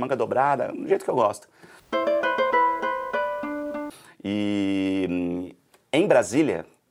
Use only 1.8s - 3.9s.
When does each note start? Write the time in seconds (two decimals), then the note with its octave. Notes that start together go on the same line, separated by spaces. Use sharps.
1.92 E4 C5
2.07 D5
2.23 B4 C5
2.38 C5
2.52 E4 B4
2.82 B4 C5
3.13 B4 D5
3.43 D4
3.74 D4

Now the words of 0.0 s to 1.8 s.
manga dobrada, do jeito que eu gosto.